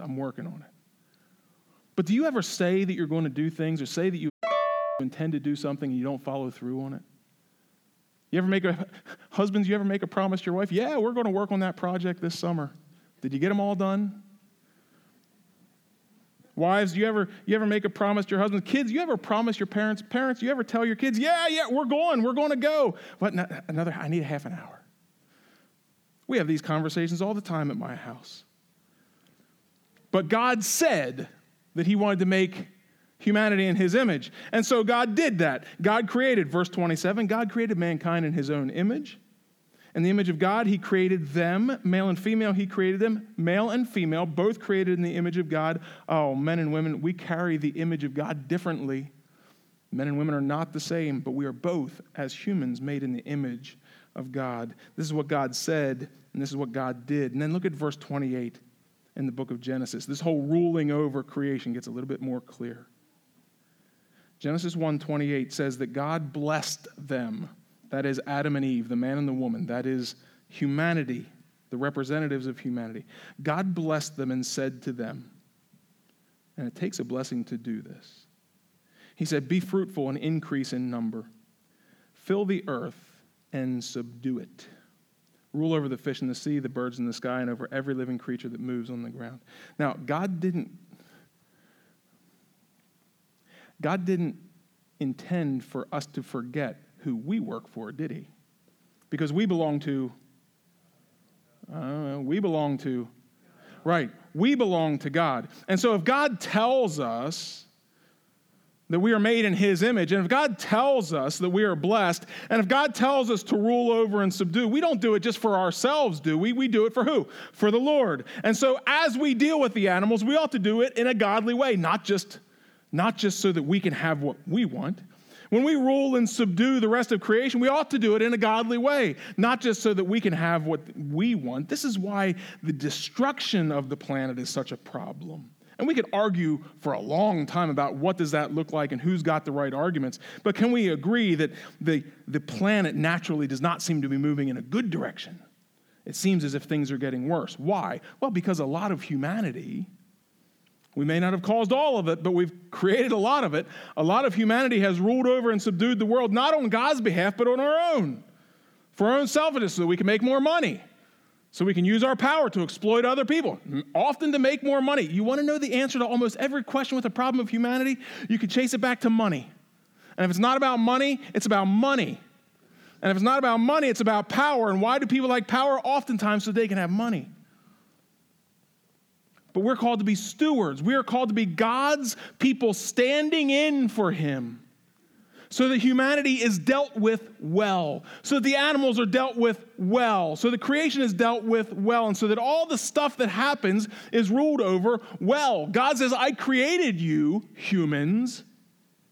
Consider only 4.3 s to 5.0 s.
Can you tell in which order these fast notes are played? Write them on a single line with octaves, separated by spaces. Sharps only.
E5 C#6 D5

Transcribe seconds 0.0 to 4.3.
I'm working on it. But do you ever say that you're going to do things or say that you